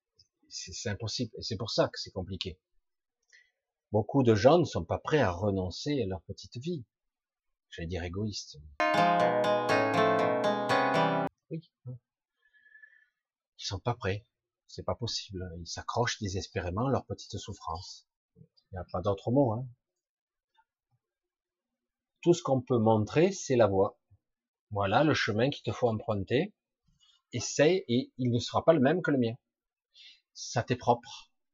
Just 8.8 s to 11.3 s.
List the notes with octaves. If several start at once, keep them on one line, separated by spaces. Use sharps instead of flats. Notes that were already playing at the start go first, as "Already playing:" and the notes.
Already playing: D#4 F4
F3 G#3
B2
G#3
A2 C#4 D#4
F3 A3
B2
G#3
C3 B3 C#4
E3 G3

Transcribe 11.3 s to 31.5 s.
Oui. Ils sont pas prêts. C'est pas possible. Ils s'accrochent désespérément à leur petite souffrance. Il n'y a pas d'autre mot. Hein. Tout ce qu'on peut montrer, c'est la voie. Voilà le chemin qu'il te faut emprunter essaye et il ne sera pas le même que le mien. Ça t'est propre.